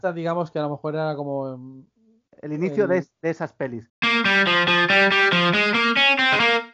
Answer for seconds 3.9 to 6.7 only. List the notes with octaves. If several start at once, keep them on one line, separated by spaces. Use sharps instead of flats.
A#3
G3
F3
F3
G3
G3
F3
G#3
A#3
C#4
C4
G#3
A#3